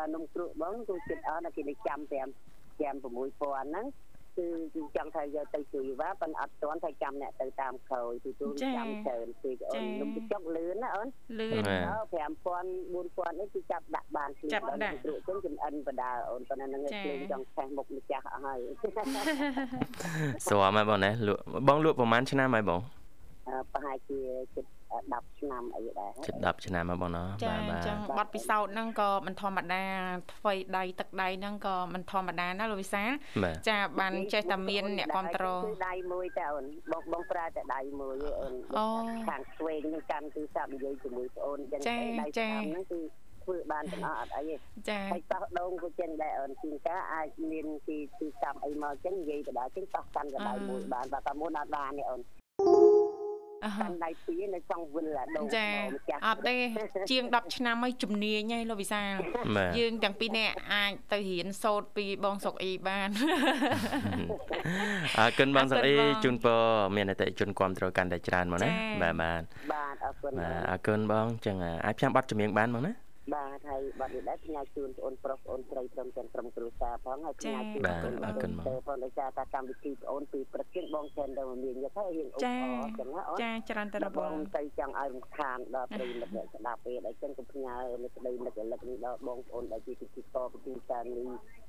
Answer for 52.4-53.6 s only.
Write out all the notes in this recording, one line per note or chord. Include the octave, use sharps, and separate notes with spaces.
G4
F4
G#4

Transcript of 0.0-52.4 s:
នំគ្រក់បងគឺចិត្តអត់គេទៅចាំ5 5 6000 ហ្នឹងគឺគឺចង់ថាយកទៅជួយវ៉ាប៉ុន្តែអត់ទាន់ថាចាំអ្នកទៅតាមក្រោយពីទូចាំច្រើនពេកអូននំចុកលឿនណាអូន លឿន5000 4000នេះគឺចាប់ដាក់បានគឺចាប់ដាក់គ្រូចឹងចំអិនបដាអូនប៉ុន្តែនឹងគេចង់ឆេះមុខម្ចាស់អស់ហើយ ស្រួលមកបងណាលក់បងលក់ប្រហែលឆ្នាំហើយបងប្រហែលជា ជិត 10ឆ្នាំអីដែរជិត10ឆ្នាំមកបងណាបាទបាទអញ្ចឹងបទពិសោធន៍ហ្នឹងក៏មិនធម្មតា ថ្វីដៃទឹកដៃហ្នឹងក៏មិនធម្មតាណាលោកវិសាចាបានចេះតែមានអ្នកគ្រប់គ្រងគឺដៃមួយតែអូនបងបងប្រើតែដៃមួយអូនខាងឆ្វេងហ្នឹងកាន់គឺសាប់និយាយជាមួយប្អូនអញ្ចឹងដៃស្ដាំហ្នឹងគឺធ្វើបានទាំងអស់អត់អីទេចាហើយតោះដងក៏ចឹងដែរអូនជាងការអាចមានទីទីតាមអីមកចឹងនិយាយទៅដល់ចឹងតោះកាន់កដៃមួយបានបើតែមុនអត់បានទេអូន